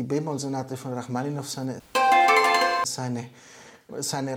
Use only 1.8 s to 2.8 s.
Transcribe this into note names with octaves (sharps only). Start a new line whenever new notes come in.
C5 G5
F4
A4 D6
C6
F4 A5
C6
C5